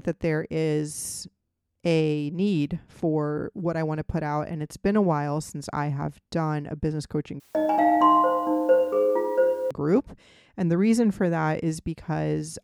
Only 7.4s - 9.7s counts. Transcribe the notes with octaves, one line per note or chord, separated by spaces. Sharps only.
D#4 D#5
G#5
D#4 F5
D#4 C6
C5
D#4
C5
G#4
F4
C5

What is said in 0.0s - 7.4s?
that there is a need for what I want to put out. And it's been a while since I have done a business coaching